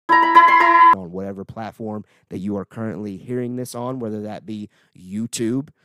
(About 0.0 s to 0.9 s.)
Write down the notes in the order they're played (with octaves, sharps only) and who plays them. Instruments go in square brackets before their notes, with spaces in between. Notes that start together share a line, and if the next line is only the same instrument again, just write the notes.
[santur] E4 A#5
B5
E4 B5
C6
E4 A#5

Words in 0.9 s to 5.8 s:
on whatever platform that you are currently hearing this on, whether that be YouTube,